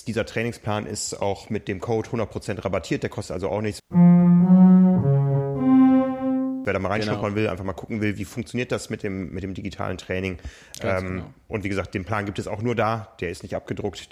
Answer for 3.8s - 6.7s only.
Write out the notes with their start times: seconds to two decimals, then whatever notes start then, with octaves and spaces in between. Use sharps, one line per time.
3.92 F3
4.42 F#3
5.02 C#3
5.58 C4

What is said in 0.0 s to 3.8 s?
Dieser Trainingsplan ist auch mit dem Code 100% rabattiert. Der kostet also auch nichts.